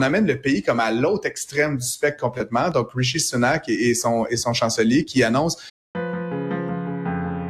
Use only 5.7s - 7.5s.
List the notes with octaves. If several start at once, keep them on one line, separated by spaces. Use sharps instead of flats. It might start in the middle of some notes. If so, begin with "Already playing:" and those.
F3 B4
F3
C#3
F3
F3
C#3
F2
C#3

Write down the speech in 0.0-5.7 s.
amène le pays comme à l'autre extrême du spectre complètement. Donc, Rishi Sunak et son, et son chancelier qui annonce